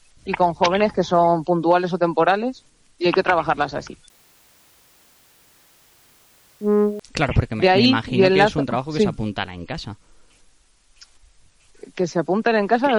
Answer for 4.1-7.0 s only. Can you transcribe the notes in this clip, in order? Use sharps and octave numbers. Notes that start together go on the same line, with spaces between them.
G#3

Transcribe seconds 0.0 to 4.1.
y con jóvenes que son puntuales o temporales y hay que trabajarlas así.